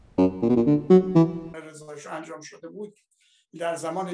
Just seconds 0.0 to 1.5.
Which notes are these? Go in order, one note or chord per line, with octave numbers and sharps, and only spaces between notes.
F#2
A#2
B2
A#2
D3
F#3
E3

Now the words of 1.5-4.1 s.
رضا انجام شده بود در زمان